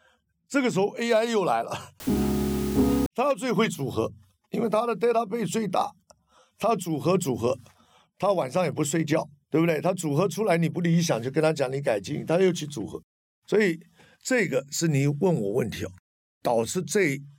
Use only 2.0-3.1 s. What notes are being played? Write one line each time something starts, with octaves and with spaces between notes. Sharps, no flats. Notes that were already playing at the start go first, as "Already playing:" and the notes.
C#2 B2 G#3 D#4 F#4
C#2 C#3 B3 G#4